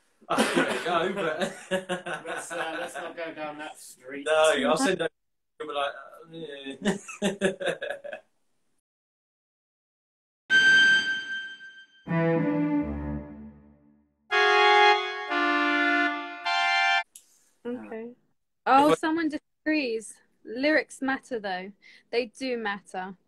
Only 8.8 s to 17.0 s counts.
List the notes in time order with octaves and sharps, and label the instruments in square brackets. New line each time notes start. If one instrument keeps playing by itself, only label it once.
[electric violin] G6
[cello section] E3
D4
D2
[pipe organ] F#4 G#4 F5 G#5 C6
D4 F4
F5 G5 A5 C6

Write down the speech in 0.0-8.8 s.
I could give go, but Let's, uh, let's not go down that street. no, I'll send them. Be like, uh, yeah.